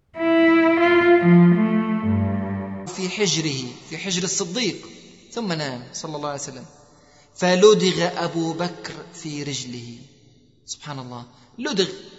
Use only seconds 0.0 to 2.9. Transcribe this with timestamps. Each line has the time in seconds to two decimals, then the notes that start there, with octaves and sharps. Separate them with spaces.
0.18 E4
0.80 F4
1.20 F3
1.55 A3
2.07 G2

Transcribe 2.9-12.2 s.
في حجره في حجر الصديق ثم نام صلى الله عليه وسلم. فلدغ أبو بكر في رجله. سبحان الله. لدغ